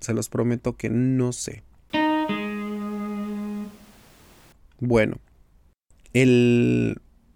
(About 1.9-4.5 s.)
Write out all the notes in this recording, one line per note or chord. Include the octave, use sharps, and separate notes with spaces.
D#4
G#3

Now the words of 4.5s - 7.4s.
Bueno, el